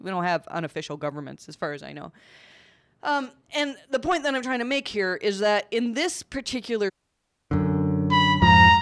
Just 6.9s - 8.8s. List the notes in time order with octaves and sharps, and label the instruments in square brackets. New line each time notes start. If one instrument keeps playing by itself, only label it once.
[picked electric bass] F#2 D3
[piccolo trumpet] B5
[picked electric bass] F2 G#2 F3 [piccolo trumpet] A#5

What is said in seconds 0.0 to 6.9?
We don't have unofficial governments, as far as I know. Um, and the point that I'm trying to make here is that in this particular